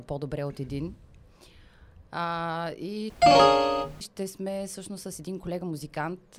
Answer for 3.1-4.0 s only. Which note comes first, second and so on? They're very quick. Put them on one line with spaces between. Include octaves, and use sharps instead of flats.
F5 D4 C#4 A#4 G#4